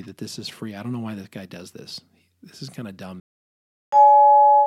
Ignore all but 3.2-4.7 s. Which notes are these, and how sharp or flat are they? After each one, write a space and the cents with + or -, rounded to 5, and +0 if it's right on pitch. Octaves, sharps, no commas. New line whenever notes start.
D5 -35 G#5 +30